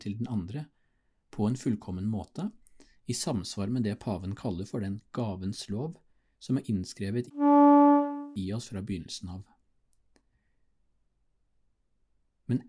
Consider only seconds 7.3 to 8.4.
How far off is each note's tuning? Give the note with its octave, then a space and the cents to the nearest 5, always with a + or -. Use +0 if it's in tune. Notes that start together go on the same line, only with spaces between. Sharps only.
D4 -30